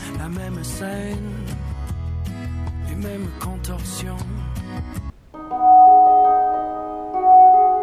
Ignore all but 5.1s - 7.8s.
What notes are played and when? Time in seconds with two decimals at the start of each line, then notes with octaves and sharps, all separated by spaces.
5.34 D#4
5.51 B3
5.86 G#4
6.06 D#5
6.24 D#4
6.53 D#5
7.14 F#4
7.53 G#4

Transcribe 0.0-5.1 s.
la même scène, les mêmes contorsions